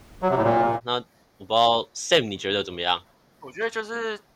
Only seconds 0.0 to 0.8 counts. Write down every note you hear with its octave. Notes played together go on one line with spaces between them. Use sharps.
F#3
C3
A2
A#2